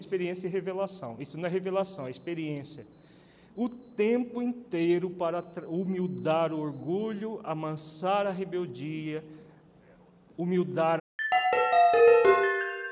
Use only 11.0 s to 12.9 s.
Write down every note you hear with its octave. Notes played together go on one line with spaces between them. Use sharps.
A6
F#5
B4
F5
A#4
B4
G4
A6
G6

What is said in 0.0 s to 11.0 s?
experiência e revelação. Isso não é revelação, é experiência o tempo inteiro para humildar o orgulho, amansar a rebeldia, humildar